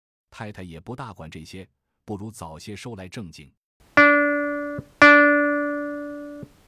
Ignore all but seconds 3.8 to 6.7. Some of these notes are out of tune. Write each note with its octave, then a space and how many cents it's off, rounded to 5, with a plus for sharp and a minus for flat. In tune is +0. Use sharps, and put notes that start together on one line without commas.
D4 -20
D4 -15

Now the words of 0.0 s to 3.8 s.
太太也不大管这些，不如早些收来正经。